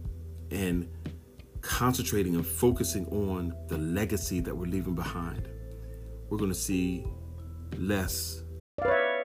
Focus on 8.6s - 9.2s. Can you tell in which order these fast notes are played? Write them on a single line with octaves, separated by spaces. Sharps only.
D5 F5 B4 C#5 E5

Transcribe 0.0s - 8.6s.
and concentrating and focusing on the legacy that we're leaving behind, we're going to see less